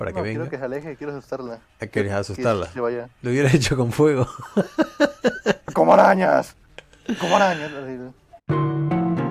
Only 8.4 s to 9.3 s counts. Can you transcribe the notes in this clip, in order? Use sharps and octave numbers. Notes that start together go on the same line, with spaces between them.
D3 E4 F#4 A#4 C6
A2 F3 E4 F#5
C3 D#3 F3 A#3 C#4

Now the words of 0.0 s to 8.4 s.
para que venga. quiero que se aleje, quiero asustarla. ¿Querés asustarla? Que se vaya. Lo hubiera hecho con fuego. ¡Como arañas! Como araña. así.